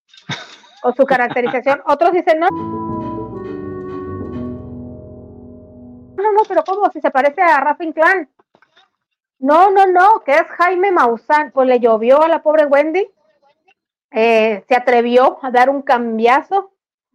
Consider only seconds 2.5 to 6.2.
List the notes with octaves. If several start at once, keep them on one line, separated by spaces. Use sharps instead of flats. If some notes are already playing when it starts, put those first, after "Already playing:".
Already playing: F#2 E3 E4
A2
A2
B1
D4
A3
G3 F#4
D3
G2
F#2
F#2
G1
E2
B2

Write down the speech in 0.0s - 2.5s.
con su caracterización. Otros dicen, no,